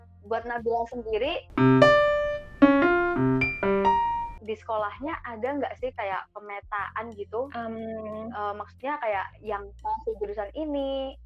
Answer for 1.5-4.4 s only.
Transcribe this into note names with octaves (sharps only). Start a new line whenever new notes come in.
C3
D5
C#4
F4
C3
D7
G3
A#5